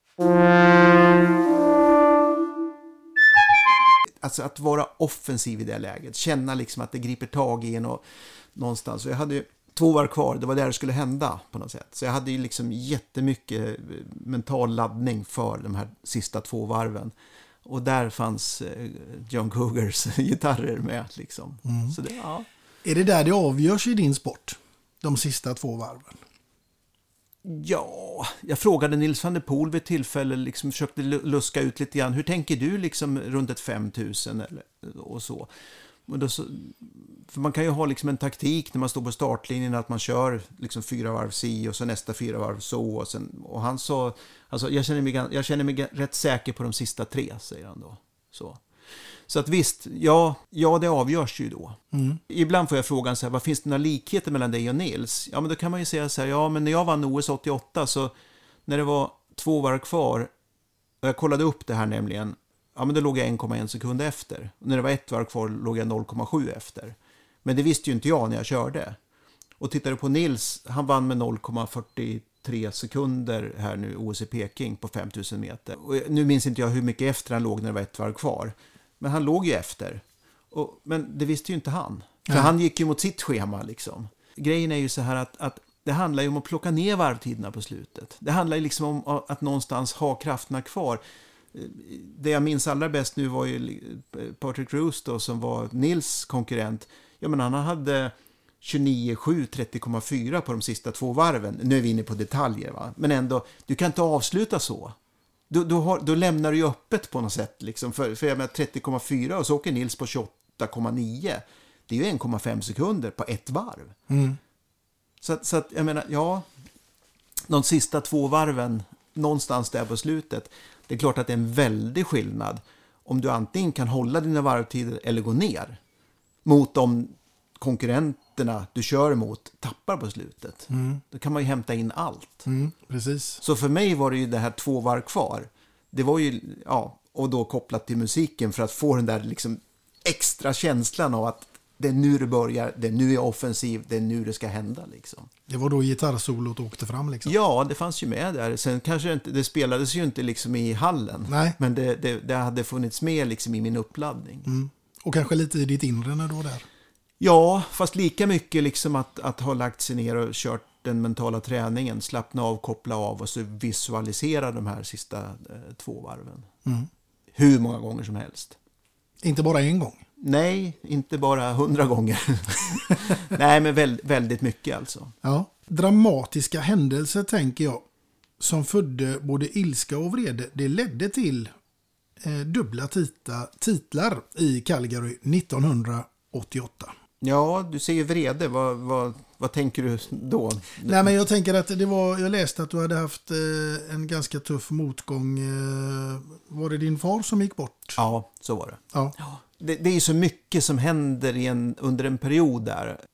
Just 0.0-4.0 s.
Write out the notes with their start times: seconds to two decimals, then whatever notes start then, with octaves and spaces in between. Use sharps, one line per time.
0.21 F3 E4
1.47 D4
3.16 A6
3.36 G#5
3.53 D7
3.65 C6
3.84 C6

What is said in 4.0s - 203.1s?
alltså att vara offensiv i det läget. Känna liksom att det griper tag i en och någonstans. Och jag hade ju två varv kvar, det var där det skulle hända på något sätt. Så jag hade ju liksom jättemycket eh, mental laddning för de här sista två varven. Och där fanns eh, John Cougars gitarrer med liksom. Så det, ja. Är det där det avgörs i din sport? De sista två varven? Ja, jag frågade Nils van der Poel vid ett tillfälle, liksom försökte lu- luska ut lite grann. Hur tänker du liksom runt ett 5000 eller, och så? Då? För man kan ju ha liksom en taktik när man står på startlinjen att man kör liksom fyra varv si och så nästa fyra varv så. Och, sen, och han sa, alltså jag känner, mig, jag känner mig rätt säker på de sista tre, säger han då. Så. Så att visst, ja, ja det avgörs ju då. Ibland får jag frågan så här, vad finns det några likheter mellan dig och Nils? Ja, men då kan man ju säga så här, ja, men när jag vann OS 88 så när det var två varv kvar, och jag kollade upp det här nämligen, ja men då låg jag 1,1 sekund efter. Och när det var ett varv kvar låg jag 0,7 efter. Men det visste ju inte jag när jag körde. Och tittar du på Nils, han vann med 0,43 sekunder här nu, OS i Peking på 5000 meter. Och nu minns inte jag hur mycket efter han låg när det var ett varv kvar. Men han låg ju efter. Och, men det visste ju inte han. För Nej. han gick ju mot sitt schema liksom. Grejen är ju så här att, att det handlar ju om att plocka ner varvtiderna på slutet. Det handlar ju liksom om att någonstans ha krafterna kvar. Det jag minns allra bäst nu var ju Patrick Roos då, som var Nils konkurrent. Ja, men han hade 29,7, 30,4 på de sista två varven. Nu är vi inne på detaljer, va? men ändå, du kan inte avsluta så. Då, då, har, då lämnar du ju öppet på något sätt. Liksom. För, för jag menar 30,4 och så åker Nils på 28,9. Det är ju 1,5 sekunder på ett varv. Så, att- så att jag menar, ja, de sista två varven, någonstans där på slutet, det är klart att det är en väldig skillnad om du antingen kan hålla dina varvtider eller gå ner mot de konkurrenterna du kör emot tappar på slutet. Då kan man ju hämta in allt. Mm, precis. Så för mig var det ju det här två varv kvar. Det var ju, ja, och då kopplat till musiken för att få den där liksom extra känslan av att det är nu det börjar, det är nu jag är offensiv, det är nu det ska hända liksom. Det var då gitarrsolot åkte fram liksom. Ja, det fanns ju med där. Sen kanske det inte, det spelades ju inte liksom i hallen. Nej. Men det, det, det hade funnits med liksom i min uppladdning. Och kanske lite i ditt inre när du var där. Ja, fast lika mycket liksom att, att ha lagt sig ner och kört den mentala träningen, slappna av, koppla av och så visualisera de här sista eh, två varven. Hur många gånger som helst. Inte bara en gång. Nej, inte bara hundra gånger. Nej, men väl, väldigt mycket alltså. Ja. Dramatiska händelser tänker jag. Som födde både ilska och vrede. Det ledde till eh, dubbla tita, titlar i Calgary 1988. Ja, du säger vrede. Vad, vad, vad tänker du då? Nej men jag tänker att det var, jag läste att du hade haft eh, en ganska tuff motgång. Eh, var det din far som gick bort? Ja, så var det. Ja. Det, det är ju så mycket som händer en, under en period där.